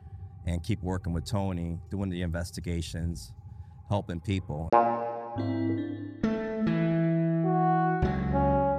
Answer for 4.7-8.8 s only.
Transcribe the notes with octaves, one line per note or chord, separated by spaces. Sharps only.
A#2
G#2 C4 E4
D4
A3
E3
F#4
C#2 F#3
C#4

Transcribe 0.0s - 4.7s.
and keep working with Tony, doing the investigations, helping people.